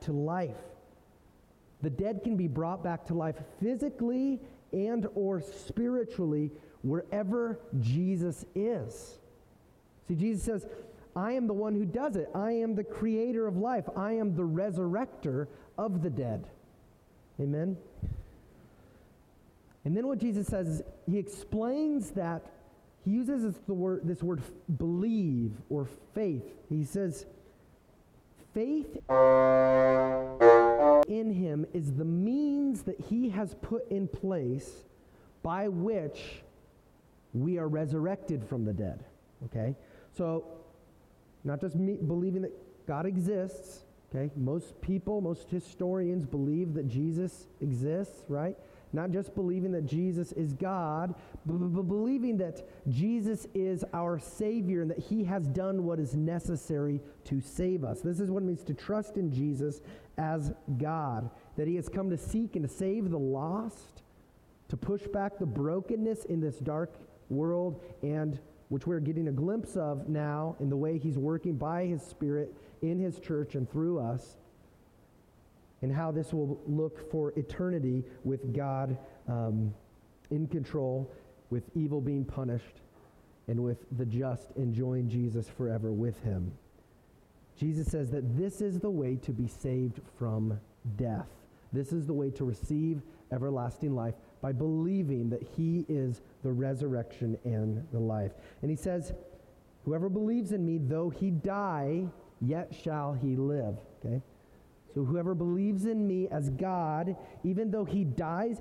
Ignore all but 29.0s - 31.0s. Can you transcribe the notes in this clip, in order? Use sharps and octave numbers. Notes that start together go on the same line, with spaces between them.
C3
A#2
D3